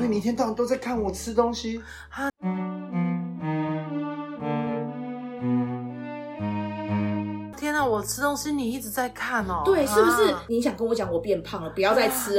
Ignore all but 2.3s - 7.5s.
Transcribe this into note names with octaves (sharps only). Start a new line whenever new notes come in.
F#3 D4
F3 B3
D#3 D#4
D4
D3 A#3
B3
B2
D4
G#2 D#4
G#2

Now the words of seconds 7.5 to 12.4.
天哪，我吃东西你一直在看哦。对，是不是你想跟我讲我变胖了，不要再吃了？